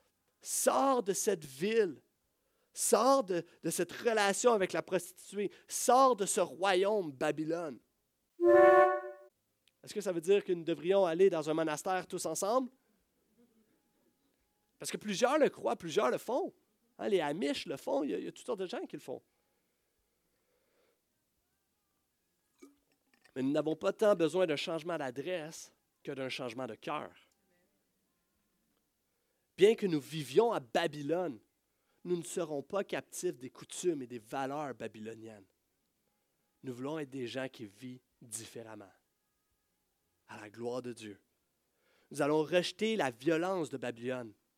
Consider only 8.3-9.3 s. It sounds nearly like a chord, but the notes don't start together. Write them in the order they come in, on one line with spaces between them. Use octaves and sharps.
F4 D5 F#4